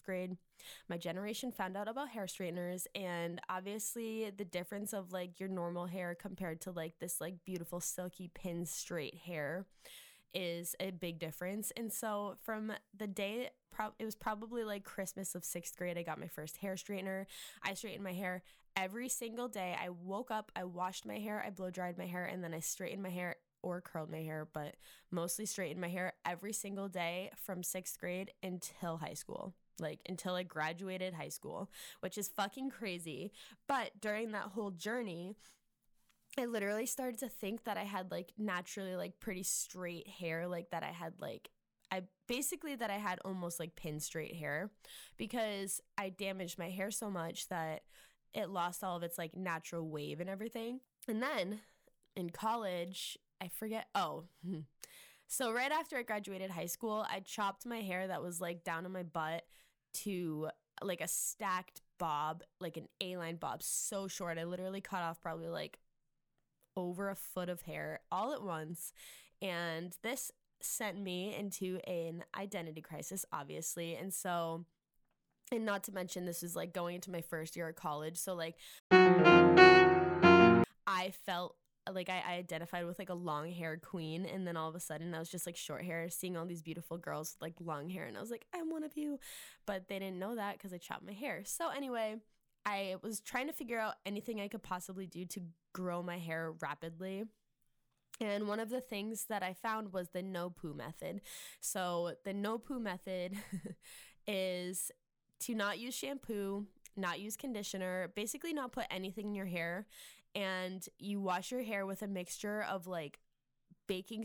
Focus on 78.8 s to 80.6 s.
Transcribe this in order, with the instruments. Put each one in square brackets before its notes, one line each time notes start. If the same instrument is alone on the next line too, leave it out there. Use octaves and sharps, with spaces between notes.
[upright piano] F#3 [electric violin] F#4
[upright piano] F3
D#3
[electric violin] F4
[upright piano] F2 F3
[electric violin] F#4
[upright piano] F#2 F#3 [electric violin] F4
[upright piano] A#2 A#3